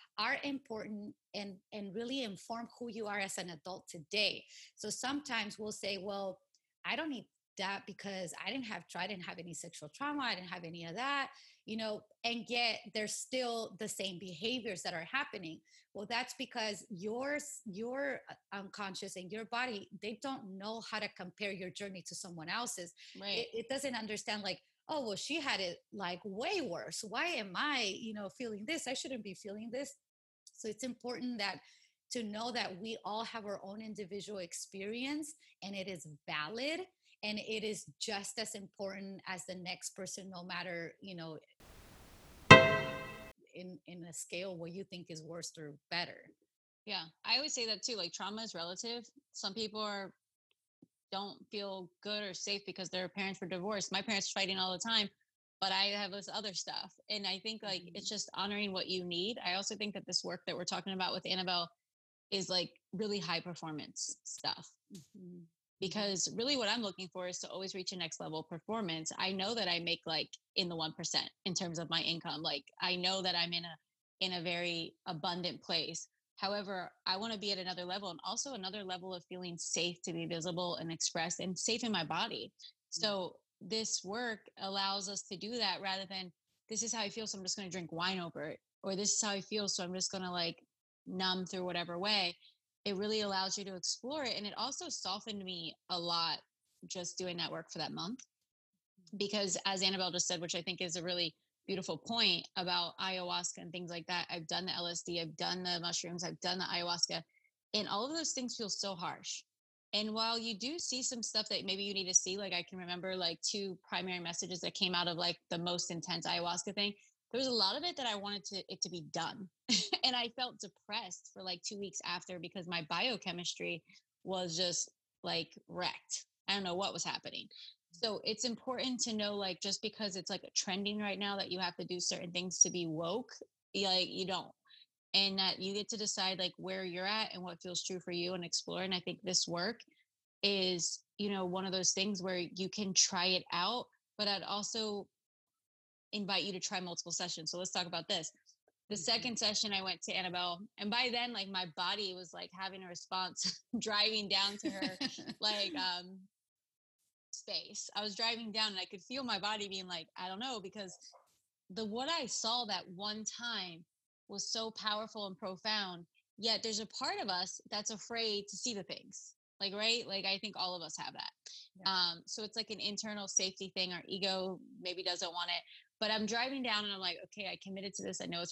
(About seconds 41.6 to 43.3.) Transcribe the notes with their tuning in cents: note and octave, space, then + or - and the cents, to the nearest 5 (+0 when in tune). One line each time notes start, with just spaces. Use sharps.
C5 +0 E5 -15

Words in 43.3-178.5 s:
in in a scale what you think is worse or better. Yeah i always say that too like trauma is relative. Some people are don't feel good or safe because their parents were divorced. My parents are fighting all the time but i have this other stuff and i think like mm-hmm. it's just honoring what you need. I also think that this work that we're talking about with annabelle is like really high performance stuff. Mm-hmm because really what I'm looking for is to always reach a next level performance. I know that I make like in the 1% in terms of my income. Like I know that I'm in a in a very abundant place. However, I want to be at another level and also another level of feeling safe to be visible and expressed and safe in my body. Mm. So this work allows us to do that rather than this is how I feel, so I'm just going to drink wine over it, or this is how I feel, so I'm just going to like numb through whatever way. It really allows you to explore it. And it also softened me a lot just doing that work for that month. Mm. Because as Annabelle just said, which I think is a really beautiful point about ayahuasca and things like that, I've done the LSD, I've done the mushrooms, I've done the ayahuasca, and all of those things feel so harsh. And while you do see some stuff that maybe you need to see, like I can remember like two primary messages that came out of like the most intense ayahuasca thing, there was a lot of it that I wanted to it to be done. and I felt depressed for like two weeks after because my biochemistry was just like wrecked. I don't know what was happening. So mm-hmm. it's important to know like just because it's like a trending right now that you have to do certain things to be woke, like you don't and that you get to decide like where you're at and what feels true for you and explore and i think this work is you know one of those things where you can try it out but i'd also invite you to try multiple sessions so let's talk about this the mm-hmm. second session i went to annabelle and by then like my body was like having a response driving down to her like um space. I was driving down and i could feel my body being like i don't know because the what i saw that one time was so powerful and profound yet there's a part of us that's afraid to see the things like right? Like i think all of us have that. Yeah. um so it's like an internal safety thing. Our ego maybe doesn't want it but i'm driving down and i'm like okay i committed to this i know it's